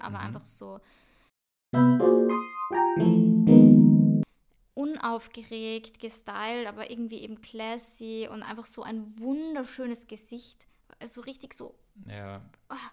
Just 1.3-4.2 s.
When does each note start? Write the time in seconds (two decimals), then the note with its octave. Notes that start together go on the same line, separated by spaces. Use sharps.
1.73 C3 B3 E5 B5 G6
2.00 A#3 F4 F#4 G#4 C5 D5
2.29 C6 D#6
2.71 F4 G4 G5 G#5 A#5
2.96 E3 F3 A3
3.47 D#3 F3 G#3 A#3 B3 D#4